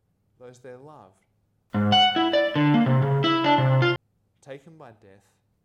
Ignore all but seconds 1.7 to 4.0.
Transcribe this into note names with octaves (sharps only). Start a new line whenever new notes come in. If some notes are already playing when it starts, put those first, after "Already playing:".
G#2
F#5
E4
D5
D3
A#3
C3
C#3
E4
D4
C3
F4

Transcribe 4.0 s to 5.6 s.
taken by death,